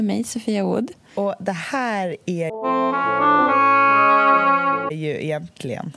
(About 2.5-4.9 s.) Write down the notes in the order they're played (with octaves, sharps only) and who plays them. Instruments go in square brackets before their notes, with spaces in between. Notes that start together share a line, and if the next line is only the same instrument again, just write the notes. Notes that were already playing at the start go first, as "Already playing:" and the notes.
Already playing: [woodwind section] A3
F3 C4
C#4
A2
D4
C4
A2 C#4
G#3
F3
A2